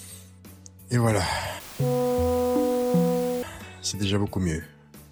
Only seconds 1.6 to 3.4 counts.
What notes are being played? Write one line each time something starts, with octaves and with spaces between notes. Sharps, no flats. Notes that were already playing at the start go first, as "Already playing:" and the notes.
C#3 B3
E2
D4
F3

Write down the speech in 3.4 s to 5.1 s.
c'est déjà beaucoup mieux.